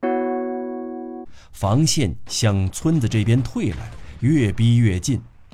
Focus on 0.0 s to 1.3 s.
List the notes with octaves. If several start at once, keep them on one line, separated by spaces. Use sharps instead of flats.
B3 E4 F#4 C#5 F#5